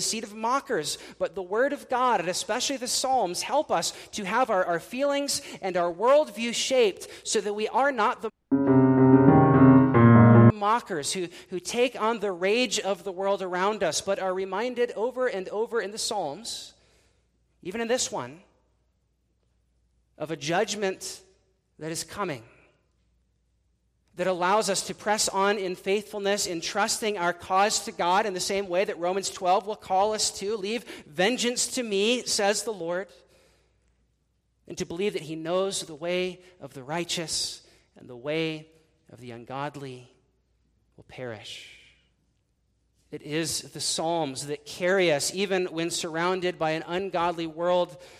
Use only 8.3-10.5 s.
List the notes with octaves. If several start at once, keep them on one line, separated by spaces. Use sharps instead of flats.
C#3
C3
C3
C#3
D#3
C3
C#3
A#2
G#2
A#2